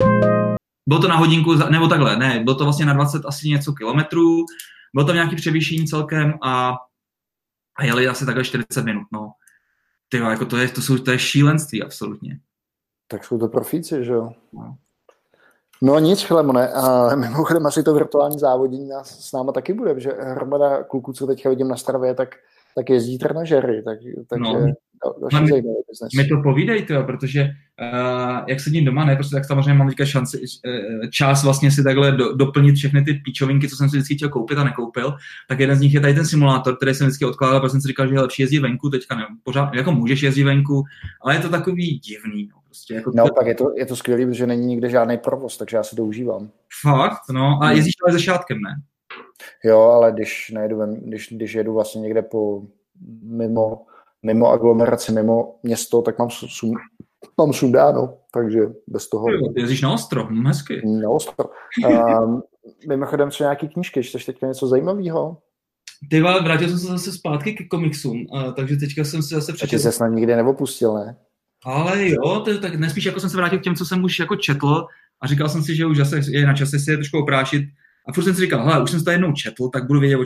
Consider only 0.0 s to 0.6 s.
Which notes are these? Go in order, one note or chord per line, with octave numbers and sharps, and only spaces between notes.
A#2 F3 G#3 C5
D#5